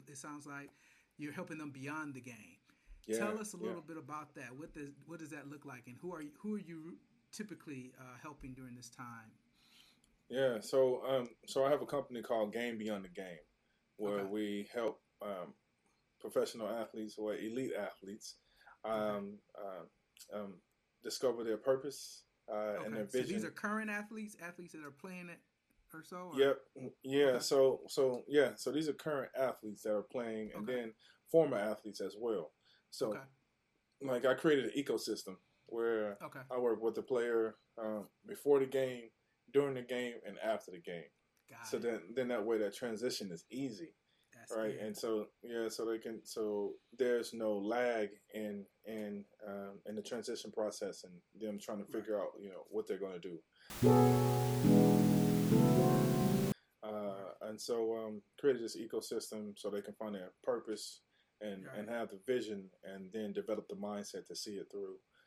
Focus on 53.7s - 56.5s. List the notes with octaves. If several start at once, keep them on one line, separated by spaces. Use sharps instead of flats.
B2 B3 F#4 G#4 A4 C#5
E3 G#3 B3 D4 D#4
C#3 F#3 A3 B3 E4 A4
F#4 C5
G3